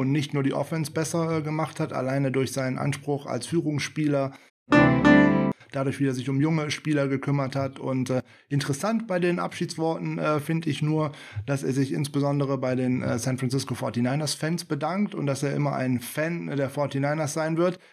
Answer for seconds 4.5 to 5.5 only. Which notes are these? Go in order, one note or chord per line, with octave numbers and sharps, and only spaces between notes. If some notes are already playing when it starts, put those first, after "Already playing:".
D2 C3 E3 C4 D4 E4
D3 G3 C4 D4 E4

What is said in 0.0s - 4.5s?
und nicht nur die Offense besser äh, gemacht hat, alleine durch seinen Anspruch als Führungsspieler,